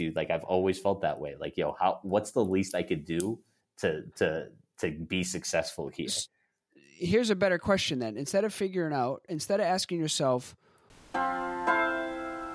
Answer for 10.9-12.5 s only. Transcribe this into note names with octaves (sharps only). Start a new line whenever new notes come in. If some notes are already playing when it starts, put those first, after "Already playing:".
F3 C4 F4
E4 C5 E5 F5